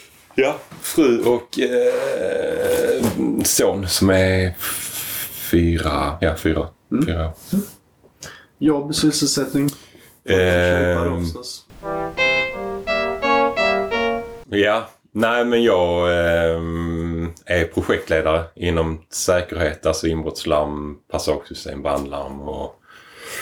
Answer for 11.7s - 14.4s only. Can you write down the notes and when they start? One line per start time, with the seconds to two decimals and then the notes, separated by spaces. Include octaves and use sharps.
11.82 E3 G3
12.17 C3 E3 C5
12.52 G3 A#3
12.87 G3 A#3 E5
13.22 A#3 C#4 C#5
13.57 G3 A#3 E5
13.91 A#3 C#4 A#4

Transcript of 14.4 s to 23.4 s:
Ja, nej men jag ehm, är projektledare inom säkerhet, alltså inbrottslarm, passagesystem, brandlarm och